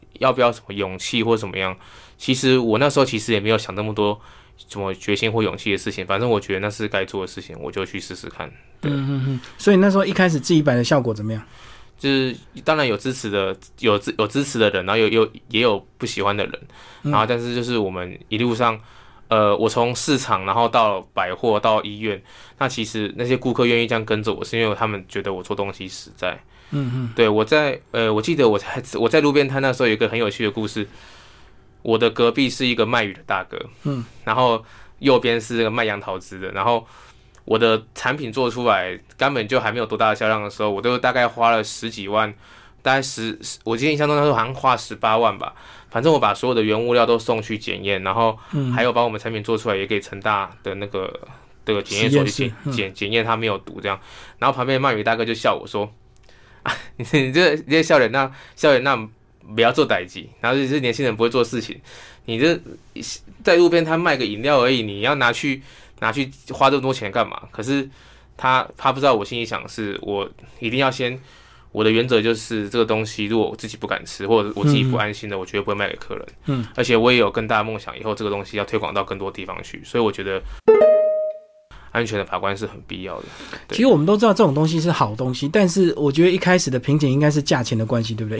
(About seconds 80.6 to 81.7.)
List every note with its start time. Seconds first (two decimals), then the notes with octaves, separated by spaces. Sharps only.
80.68 A4
80.74 G#4
80.81 D#5